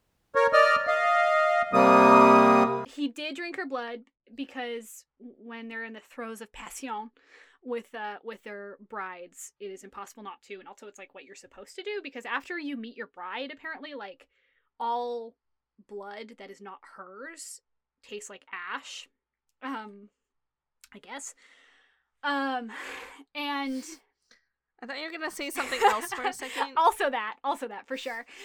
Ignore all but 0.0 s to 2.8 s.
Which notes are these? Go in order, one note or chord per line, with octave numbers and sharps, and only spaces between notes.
A#4 C#5
D5 D#5 F6
D#5 F5
C3 G3 A#3 D#6